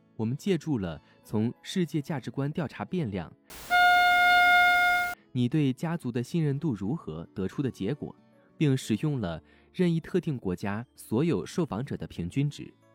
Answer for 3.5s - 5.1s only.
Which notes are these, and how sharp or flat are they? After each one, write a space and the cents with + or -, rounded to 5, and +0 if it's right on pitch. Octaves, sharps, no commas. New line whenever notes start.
F5 +35